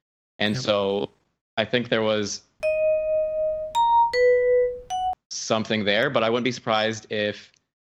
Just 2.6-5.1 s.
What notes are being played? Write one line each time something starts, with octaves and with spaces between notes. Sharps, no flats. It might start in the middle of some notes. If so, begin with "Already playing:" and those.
D#5
A#5
B4
F#5